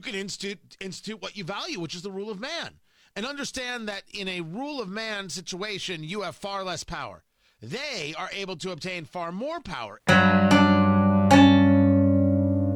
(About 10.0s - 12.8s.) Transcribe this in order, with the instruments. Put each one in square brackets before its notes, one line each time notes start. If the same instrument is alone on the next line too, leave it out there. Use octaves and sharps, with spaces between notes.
[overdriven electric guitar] G2 [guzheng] F#3
[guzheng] D4
C#4 A5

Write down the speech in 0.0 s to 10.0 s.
can institute, institute what you value, which is the rule of man. And understand that in a rule of man situation, you have far less power. They are able to obtain far more power.